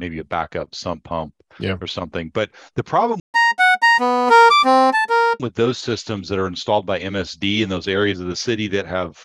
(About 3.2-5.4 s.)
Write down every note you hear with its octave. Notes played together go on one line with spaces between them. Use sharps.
A#5
F#5
A#5
B3
A#4
D6
C4
A5
A#4